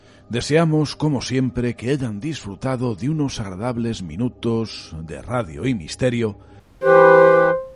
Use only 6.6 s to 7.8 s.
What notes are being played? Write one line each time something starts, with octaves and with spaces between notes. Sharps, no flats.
E3 G4 B4 C5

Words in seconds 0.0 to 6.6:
Deseamos, como siempre, que hayan disfrutado de unos agradables minutos de radio y misterio,